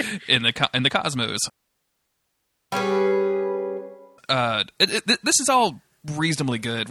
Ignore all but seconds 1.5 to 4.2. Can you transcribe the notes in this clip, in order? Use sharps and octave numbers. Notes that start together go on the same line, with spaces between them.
G3 C#4 G#4 B4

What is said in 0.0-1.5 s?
in the co- in the cosmos.